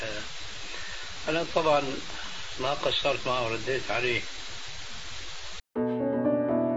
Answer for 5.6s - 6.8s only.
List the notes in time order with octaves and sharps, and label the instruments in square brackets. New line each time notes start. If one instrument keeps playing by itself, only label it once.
[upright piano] B2 [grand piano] A4
[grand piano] C#4 C#5
[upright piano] B2
[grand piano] D4 D5
[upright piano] B2 [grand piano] E4 E5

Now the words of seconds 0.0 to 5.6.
هذا. أنا طبعا ما قصرت معه ورديت عليه.